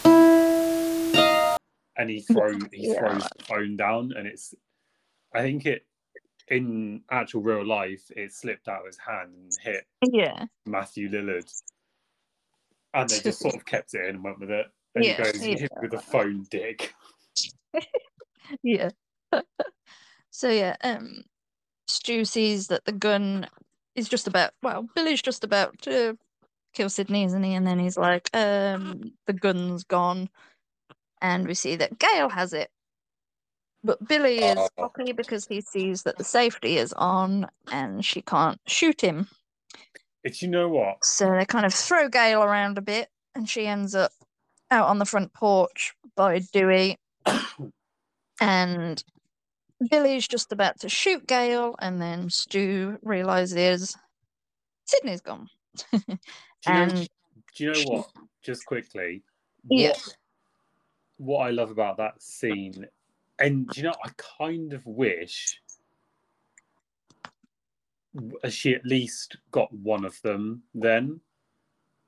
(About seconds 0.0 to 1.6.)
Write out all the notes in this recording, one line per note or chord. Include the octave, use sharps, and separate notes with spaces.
E4
D#5 F5 A#5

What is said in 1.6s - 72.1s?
and he throw he Yeah. throws the phone down, and it's. I think it, in actual real life, it slipped out of his hand and hit yeah, Matthew Lillard, and they just sort of kept it in and went with it. And Yeah, he goes, "You yeah. hit with a phone, dick." yeah. so yeah, um, Stu sees that the gun is just about. Well, Billy's just about to kill Sidney, isn't he? And then he's like, um, the gun's gone, and we see that Gale has it. But Billy uh, is Oh. cocky because he sees that the safety is on and she can't shoot him. It's you know what? So they kind of throw Gale around a bit, and she ends up out on the front porch by Dewey. and Billy's just about to shoot Gale, and then Stu realizes Sidney's gone. Do you know, and do you know what? Just quickly, Yeah. what, what I love about that scene, and you know, I kind of wish she at least got one of them then.